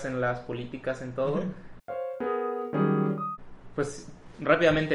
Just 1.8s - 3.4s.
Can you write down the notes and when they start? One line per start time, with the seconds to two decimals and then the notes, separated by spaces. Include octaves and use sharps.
1.88 C5 C#5 F5
2.20 B3 G#4 A#4
2.73 D#3 F#3 G3 C#4 G#4 D5
3.18 D#6